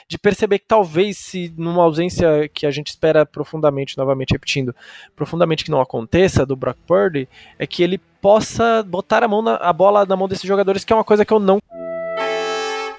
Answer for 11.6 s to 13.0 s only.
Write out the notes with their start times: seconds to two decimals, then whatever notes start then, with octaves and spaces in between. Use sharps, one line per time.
11.72 F2 E5
12.17 C#4 G4 A4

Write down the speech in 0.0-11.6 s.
de perceber que talvez se numa ausência que a gente espera profundamente, novamente repetindo, profundamente que não aconteça do Brock Purdy, é que ele possa botar a, mão na, a bola na mão desses jogadores, que é uma coisa que eu não